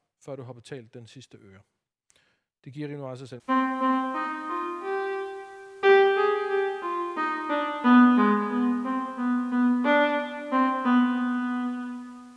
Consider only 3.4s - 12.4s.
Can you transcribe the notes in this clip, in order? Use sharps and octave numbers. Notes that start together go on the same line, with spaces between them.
C4
C4
D#4
F4
G4
G4
G#4
G4
F4
D#4
D4
B3
G#3
B3
C4
B3
B3
D4
C4
B3
B3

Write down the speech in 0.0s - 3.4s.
før du har betalt den sidste øre. Det giver rimelig meget sig selv.